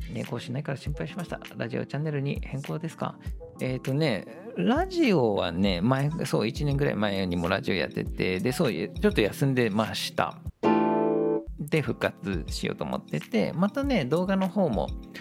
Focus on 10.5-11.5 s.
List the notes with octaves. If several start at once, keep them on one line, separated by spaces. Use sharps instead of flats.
E3 A3 D4 F4 G4 A4